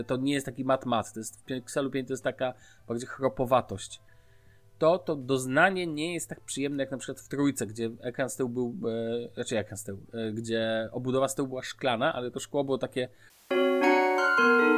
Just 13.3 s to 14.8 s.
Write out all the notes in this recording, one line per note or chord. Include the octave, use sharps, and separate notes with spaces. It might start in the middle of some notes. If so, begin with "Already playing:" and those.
C4 F#4 C#5
D4 F#4 C#5 F#5 A#5 C#7
C6 F6 F#6
B3 A#4 C6 F6
D#4 A4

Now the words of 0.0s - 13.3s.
to nie jest taki mat-mat, to jest w Pixelu 5 to jest taka bardziej chropowatość. To, to doznanie nie jest tak przyjemne jak na przykład w trójce, gdzie ekran z tyłu był, e, raczej ekran z tyłu, e, gdzie obudowa z tyłu była szklana, ale to szkło było takie